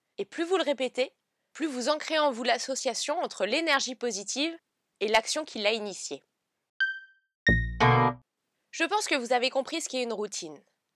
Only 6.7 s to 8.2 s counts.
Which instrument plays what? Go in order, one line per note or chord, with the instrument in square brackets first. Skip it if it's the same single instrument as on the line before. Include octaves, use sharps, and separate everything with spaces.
[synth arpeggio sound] G6
A#1 A#6
[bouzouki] B2 D3 A#3